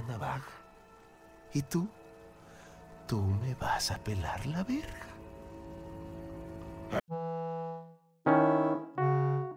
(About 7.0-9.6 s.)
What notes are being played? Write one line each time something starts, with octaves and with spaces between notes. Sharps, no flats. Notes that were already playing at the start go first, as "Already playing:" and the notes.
E3
D#3 C#4 E4
C#3 F#4